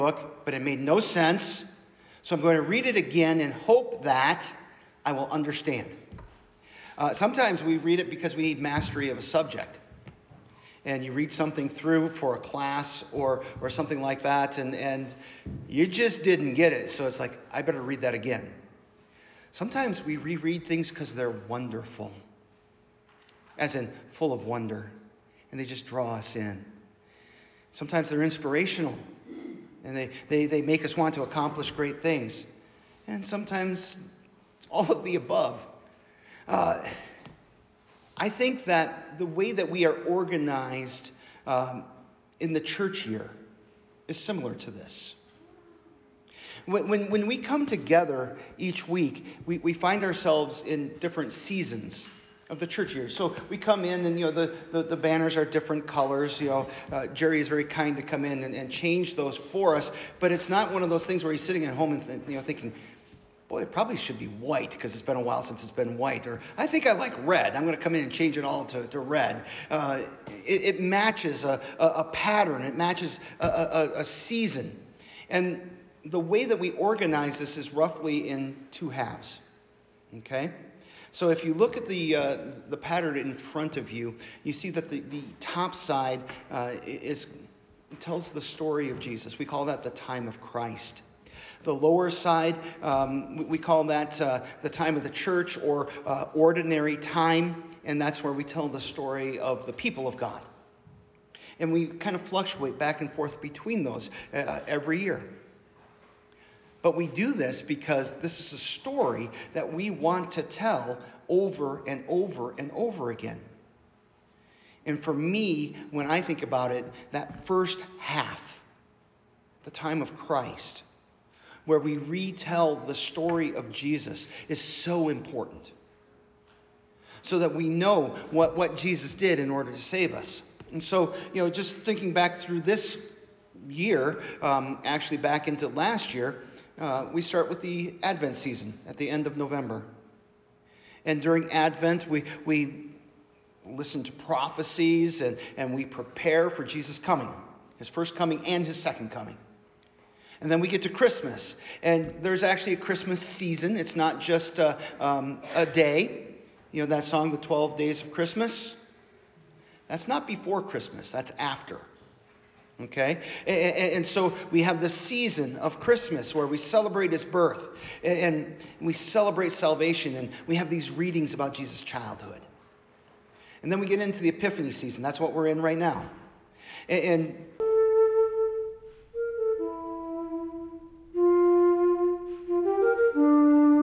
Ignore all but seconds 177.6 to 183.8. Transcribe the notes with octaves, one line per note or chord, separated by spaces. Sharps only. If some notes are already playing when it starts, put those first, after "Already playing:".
Already playing: A4
A#4
A4
E4
F4
F4
G4
A#4
A#4
D4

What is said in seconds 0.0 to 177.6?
book, but it made no sense. So I'm going to read it again and hope that I will understand. Uh, sometimes we read it because we need mastery of a subject. And you read something through for a class or, or something like that, and, and you just didn't get it. So it's like, I better read that again. Sometimes we reread things because they're wonderful, as in full of wonder, and they just draw us in. Sometimes they're inspirational and they, they, they make us want to accomplish great things. And sometimes it's all of the above. Uh, I think that the way that we are organized um, in the church here is similar to this. When, when, when we come together each week, we, we find ourselves in different seasons of the church year. So we come in and, you know, the, the, the banners are different colors. You know, uh, Jerry is very kind to come in and, and change those for us. But it's not one of those things where he's sitting at home and, th- you know, thinking, boy, it probably should be white because it's been a while since it's been white. Or I think I like red. I'm going to come in and change it all to, to red. Uh, it, it, matches a, a, a, pattern, it matches a, a, a season. And the way that we organize this is roughly in two halves. Okay? So if you look at the, uh, the pattern in front of you, you see that the, the top side uh, is, tells the story of Jesus. We call that the time of Christ. The lower side, um, we call that uh, the time of the church or uh, ordinary time, and that's where we tell the story of the people of God. And we kind of fluctuate back and forth between those uh, every year. But we do this because this is a story that we want to tell over and over and over again. And for me, when I think about it, that first half, the time of Christ, where we retell the story of Jesus, is so important. So that we know what, what Jesus did in order to save us. And so, you know, just thinking back through this year, um, actually back into last year, uh, we start with the Advent season at the end of November. And during Advent, we, we listen to prophecies and, and we prepare for Jesus' coming, his first coming and his second coming. And then we get to Christmas. And there's actually a Christmas season, it's not just a, um, a day. You know that song, The 12 Days of Christmas? That's not before Christmas, that's after. Okay? And, so we have the season of Christmas where we celebrate his birth and we celebrate salvation and we have these readings about Jesus' childhood. And then we get into the Epiphany season. That's what we're in right now. And,